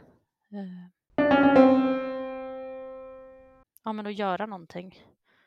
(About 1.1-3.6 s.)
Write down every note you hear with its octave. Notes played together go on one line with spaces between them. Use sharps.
D4
C#4
C#4
C4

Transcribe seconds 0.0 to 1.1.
Eh,